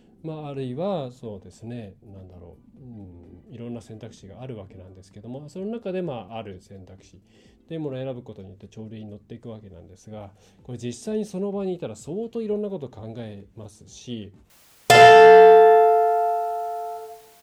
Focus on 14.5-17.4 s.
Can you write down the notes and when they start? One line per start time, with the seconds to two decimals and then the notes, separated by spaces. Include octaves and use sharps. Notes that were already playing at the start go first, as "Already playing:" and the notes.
14.90 A4 F5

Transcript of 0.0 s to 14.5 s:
まあ、あるいはそうですね何だろう、うん、いろんな選択肢があるわけなんですけどもその中でまあある選択肢というものを選ぶことによって潮流に乗っていくわけなんですがこれ実際にその場にいたら相当いろんなことを考えますし